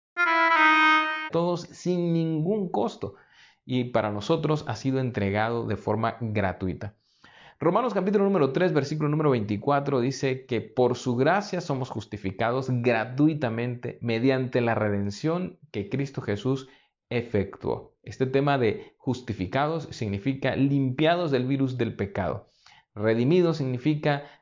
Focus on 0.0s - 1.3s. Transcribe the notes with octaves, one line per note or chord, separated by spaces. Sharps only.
F4
E4
E4
D#4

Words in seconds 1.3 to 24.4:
todos sin ningún costo y para nosotros ha sido entregado de forma gratuita. Romanos capítulo número 3, versículo número 24 dice que por su gracia somos justificados gratuitamente mediante la redención que Cristo Jesús efectuó. Este tema de justificados significa limpiados del virus del pecado. Redimido significa